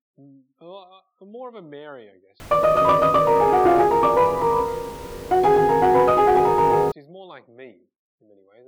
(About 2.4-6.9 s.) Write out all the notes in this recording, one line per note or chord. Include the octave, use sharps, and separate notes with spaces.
D5 D6
D#5 D#6
D#5 D#6
B5
D5 D6
D#5 D#6
D5 D6
A#4 A#5
G#4 G#5
F#4 F#5
F4 F5
G#4 G#5
A#4 A#5
D5 D6
B4 B5
A#4 A#5
F#4 F#5
G#4 G#5
G#4 G#5
A#4 A#5
F#4 F#5
B4 B5
D#5 D#6
G#4 G#5
F#4 F#5
G#4 G#5
A#4 A#5
A#4 A#5
G#4 G#5